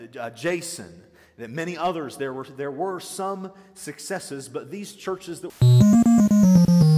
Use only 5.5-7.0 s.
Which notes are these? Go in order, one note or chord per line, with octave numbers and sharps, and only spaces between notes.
B2
G#3
A#3
A#3
G#3
G#3
F#3
F3
F3
D#3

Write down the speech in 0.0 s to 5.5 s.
uh, Jason that many others, there were, there were some successes, but these churches that